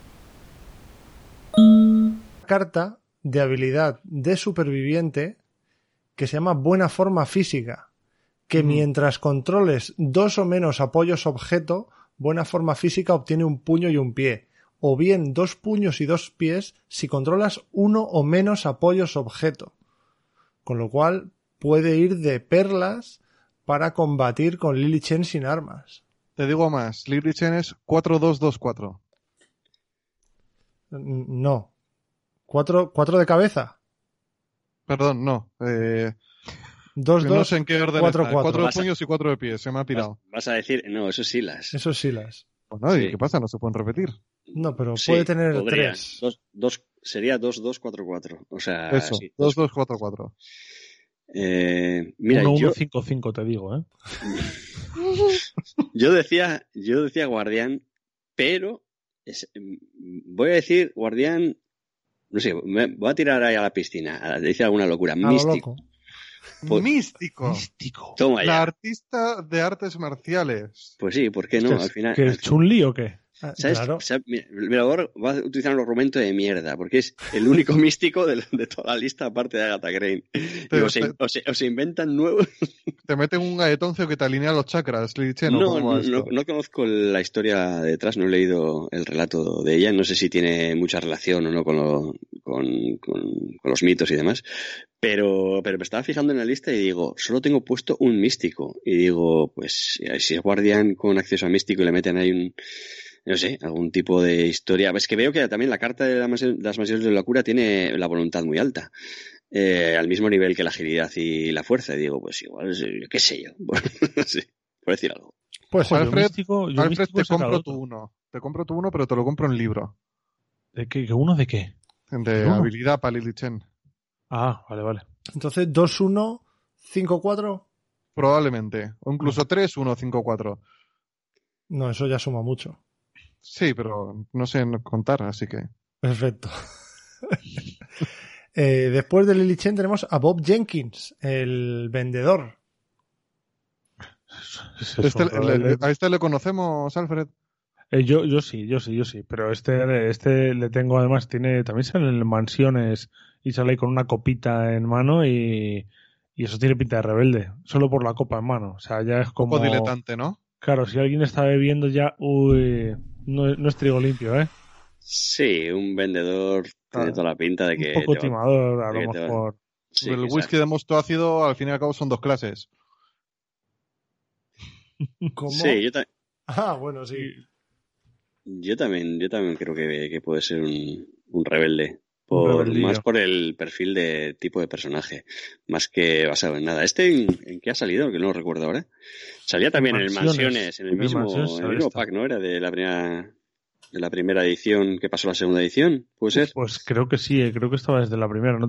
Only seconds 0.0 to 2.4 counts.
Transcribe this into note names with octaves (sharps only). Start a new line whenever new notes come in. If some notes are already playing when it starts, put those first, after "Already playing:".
A3 D#5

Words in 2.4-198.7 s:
carta de habilidad de superviviente que se llama buena forma física. Que mientras controles dos o menos apoyos objeto, buena forma física obtiene un puño y un pie. O bien dos puños y dos pies si controlas uno o menos apoyos objeto. Con lo cual puede ir de perlas para combatir con Lily Chen sin armas. Te digo más, Lily Chen es 4-2-2-4. N- No. ¿Cuatro, cuatro de cabeza? Perdón, no. Eh, Dos, no dos. sé en qué orden cuatro, está. cuatro. Cuatro de Vas a- puños y cuatro de pies. Se me ha vas, pirado. vas a decir, no, eso sí las. Eso sí las. Bueno, ¿y Sí. qué pasa? No se pueden repetir. No, pero Sí, puede tener tres. Dos, dos, sería 2-2-4-4. O sea, Eso, Ah, sí. 2-2-4-4. Eh, mira, 1, yo, 1, 5, 5, te digo, ¿eh? yo decía, yo decía guardián, pero es- voy a decir guardián, no sé, me voy a tirar ahí a la piscina, a decir alguna locura, A lo místico. loco. Pues- Místico. Místico. Toma La ya. artista de artes marciales. Pues sí, ¿por qué no? Al final. ¿Que es Chun-Li o qué? Ah, ¿Sabes? Claro. ¿Sabes? Mira, mira, ahora va a utilizar un argumento de mierda, porque es el único místico de, de toda la lista, aparte de Agatha Crane. Se- te- o, se, o se inventan nuevos. Te meten un galletoncio que te alinea los chakras, Lily Chen, ¿o No, conozco la historia detrás, no he leído el relato de ella, no sé si tiene mucha relación o no con, lo- con, con- con los mitos y demás, pero, pero me estaba fijando en la lista y digo, solo tengo puesto un místico. Y digo, pues si es guardián con acceso a místico y le meten ahí un, no sé, algún tipo de historia. Es que veo que también la carta de las mansiones de la locura tiene la voluntad muy alta. eh, al mismo nivel que la agilidad y la fuerza. Y digo, pues igual, qué sé yo. sí, por decir algo. Pues sí, Yo Alfred- místico, yo Alfred, te compro tu uno. Te compro tu uno, pero te lo compro en libro. ¿De qué? ¿Que ¿Uno de qué? De habilidad para Lily Chen. Ah, vale, vale. Entonces, 2-1, 5-4. Probablemente. O incluso 3, 1, 5, 4. No, eso ya suma mucho. Sí, pero no sé contar, así que. Perfecto. Eh, después de Lily Chen tenemos a Bob Jenkins, el vendedor. Es Este- pero le- le- a este le conocemos, Alfred. eh, yo, yo sí, yo sí, yo sí. Pero este, este le tengo además, tiene, también sale en mansiones y sale ahí con una copita en mano y, y eso tiene pinta de rebelde. Solo por la copa en mano. O sea, ya es Un como. poco diletante, ¿no? Claro, si alguien está bebiendo ya, uy, no, es- no es trigo limpio, ¿eh? Sí, un vendedor tiene Claro. toda la pinta de que. Un poco va- timador, a lo mejor. sí, el whisky de mosto ácido, al fin y al cabo, son dos clases. ¿Cómo? Sí, yo, ta- Ah, bueno, sí. yo también, yo también creo que, que puede ser un, un rebelde. Por, más por el perfil de tipo de personaje, más que basado en nada. ¿Este en, en qué ha salido? Que no lo recuerdo ahora. Salía también en el Mansiones. Mansiones, en el En mismo, Mansiones en el mismo pack, ¿no? Era de la primera, de la primera edición que pasó a la segunda edición, ¿puede ser? Pues creo que sí, eh, creo que estaba desde la primera, no